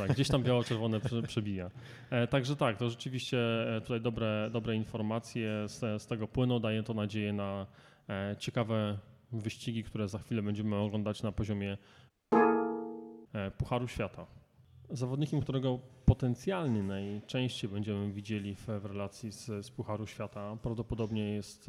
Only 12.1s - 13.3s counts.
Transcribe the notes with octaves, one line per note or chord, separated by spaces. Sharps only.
A#3 E4 G#4 A4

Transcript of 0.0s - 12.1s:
że tak, gdzieś tam biało-czerwone przebija. Także tak, to rzeczywiście tutaj dobre, dobre informacje z, z tego płyną, daje to nadzieję na ciekawe wyścigi, które za chwilę będziemy oglądać na poziomie